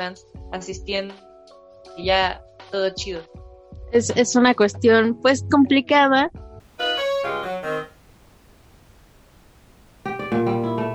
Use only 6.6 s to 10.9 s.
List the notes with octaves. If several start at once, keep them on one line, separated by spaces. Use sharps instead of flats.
D#4 F4 B4
C#5
G2 C#3 G#3 F4 G4
F#3
D#3 C4
G4
D5
A#2
G3
E4
A3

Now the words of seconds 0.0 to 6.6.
fans asistiendo. Y ya todo chido. Es, es una cuestión pues complicada,